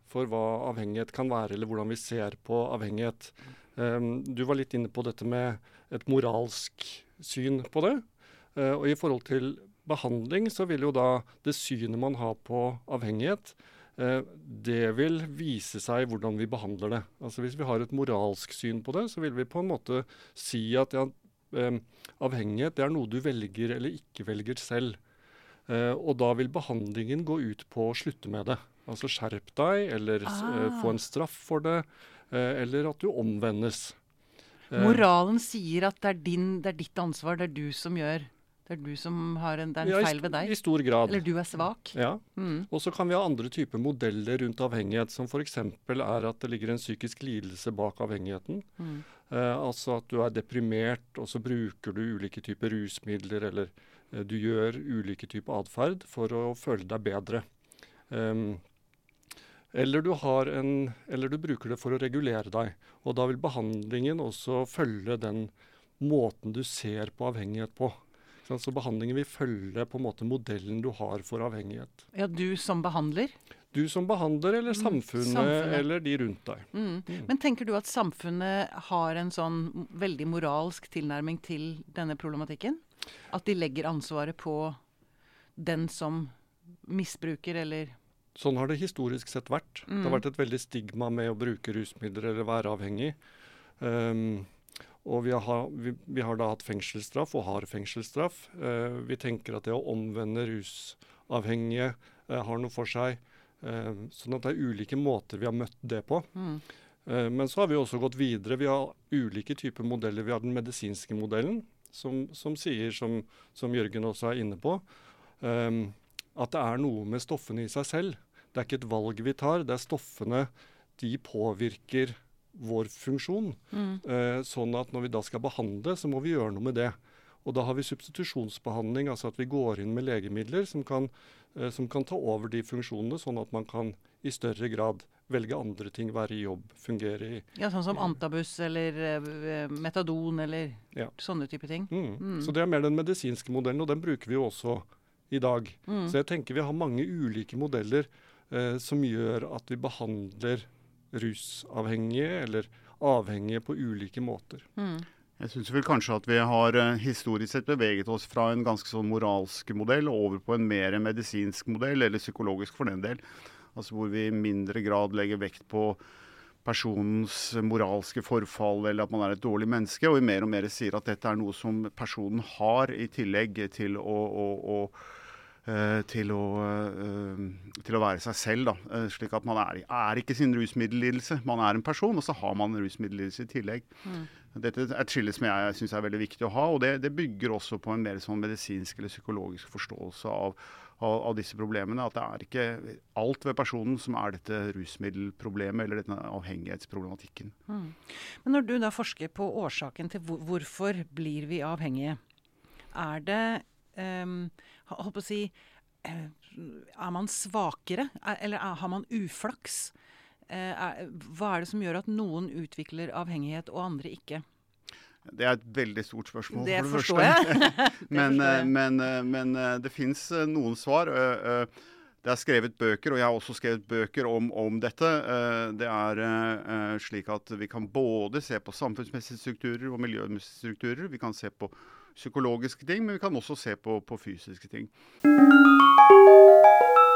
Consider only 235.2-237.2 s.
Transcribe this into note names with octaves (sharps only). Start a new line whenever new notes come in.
D4
C#4
F6
D#6
C#6
G#5
G4
D#5
F5
G#5
B4
E6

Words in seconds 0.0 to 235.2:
for hva avhengighet kan være, eller hvordan vi ser på avhengighet. Um, du var litt inne på dette med et moralsk syn på det. Uh, og i forhold til behandling, så vil jo da det synet man har på avhengighet, uh, det vil vise seg hvordan vi behandler det. Altså Hvis vi har et moralsk syn på det, så vil vi på en måte si at ja, um, avhengighet det er noe du velger eller ikke velger selv. Eh, og da vil behandlingen gå ut på å slutte med det. Altså skjerp deg, eller eh, Ah. få en straff for det, eh, eller at du omvendes. Eh, Moralen sier at det er, din, det er ditt ansvar, det er du som gjør Det er du som har en, det er en ja, feil ved deg. I stor grad. Eller du er svak. Ja. Mm. Og så kan vi ha andre typer modeller rundt avhengighet, som f.eks. er at det ligger en psykisk lidelse bak avhengigheten. Mm. Eh, altså at du er deprimert, og så bruker du ulike typer rusmidler, eller eh, du gjør ulike typer atferd for å føle deg bedre. Um, eller, du har en, eller du bruker det for å regulere deg. Og da vil behandlingen også følge den måten du ser på avhengighet på. Så behandlingen vil følge på en måte modellen du har for avhengighet. Ja, du som behandler. Du som behandler, eller samfunnet, samfunnet. eller de rundt deg. Mm. Men tenker du at samfunnet har en sånn veldig moralsk tilnærming til denne problematikken? At de legger ansvaret på den som misbruker, eller Sånn har det historisk sett vært. Det Mm. har vært et veldig stigma med å bruke rusmidler eller være avhengig. Um, og vi har, vi, vi har da hatt fengselsstraff, og har fengselsstraff. Eh, vi tenker at det å omvende rusavhengige eh, har noe for seg. Eh, sånn at det er ulike måter vi har møtt det på. mm. Uh, men så har vi også gått videre. Vi har ulike typer modeller. Vi har den medisinske modellen, som, som sier, som, som Jørgen også er inne på, um, at det er noe med stoffene i seg selv. Det er ikke et valg vi tar, det er stoffene. De påvirker vår funksjon. Mm. Eh, sånn at når vi da skal behandle, så må vi gjøre noe med det. Og da har vi substitusjonsbehandling, altså at vi går inn med legemidler som kan, eh, som kan ta over de funksjonene, sånn at man kan i større grad velge andre ting, være i jobb, fungere i Ja, sånn som antabus eller eh, metadon eller Ja. sånne type ting. Mm. Mm. Så det er mer den medisinske modellen, og den bruker vi jo også i dag. Mm. Så jeg tenker vi har mange ulike modeller eh, som gjør at vi behandler rusavhengige eller avhengige på ulike måter. Mm. Jeg syns vel kanskje at vi har eh, historisk sett beveget oss fra en ganske sånn moralsk modell over på en mer medisinsk modell, eller psykologisk for den del. Altså hvor vi i mindre grad legger vekt på personens moralske forfall eller at man er et dårlig menneske, og vi mer og mer sier at dette er noe som personen har i tillegg til å, å, å til å, eh, til å, være seg selv. Da. Eh, slik at man er, er, ikke sin rusmiddellidelse. Man er en person, og så har man en rusmiddellidelse i tillegg. Mm. Dette er et skille som jeg syns er veldig viktig å ha. og det, det, bygger også på en mer sånn medisinsk eller psykologisk forståelse av, av, av, disse problemene. At det er ikke alt ved personen som er dette rusmiddelproblemet eller denne avhengighetsproblematikken. Mm. Men når du da forsker på årsaken til hvorfor blir vi avhengige, er det um, holdt på å si uh, Er man svakere, eller har man uflaks? Eh, hva er det som gjør at noen utvikler avhengighet og andre ikke? Det er et veldig stort spørsmål. Det, for det forstår jeg. men, eh, men, eh, men, det fins noen svar. Det er skrevet bøker, og jeg har også skrevet bøker om, om dette. Det er slik at vi kan både se på samfunnsmessige strukturer og miljømessige strukturer. Vi kan se på psykologiske ting, men vi kan også se på, på fysiske ting.